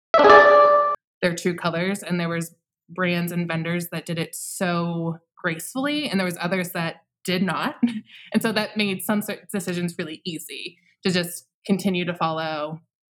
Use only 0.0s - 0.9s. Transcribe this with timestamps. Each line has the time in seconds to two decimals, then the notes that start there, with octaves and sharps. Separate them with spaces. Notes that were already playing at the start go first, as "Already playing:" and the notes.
0.14 E5
0.19 D4
0.24 G#4
0.30 D5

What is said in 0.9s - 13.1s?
their true colors. And there was brands and vendors that did it so gracefully and there was others that did not and so that made some decisions really easy to just continue to follow